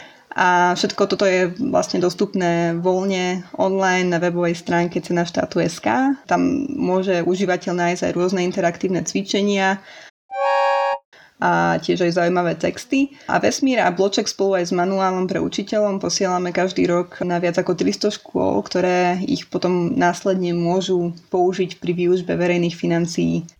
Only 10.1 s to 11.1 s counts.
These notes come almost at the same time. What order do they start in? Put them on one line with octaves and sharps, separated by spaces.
G5 C#5 G#5 A#5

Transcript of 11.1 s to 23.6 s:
a tiež aj zaujímavé texty. A Vesmír a Bloček spolu aj s manuálom pre učiteľom posielame každý rok na viac ako 300 škôl, ktoré ich potom následne môžu použiť pri výužbe verejných financií.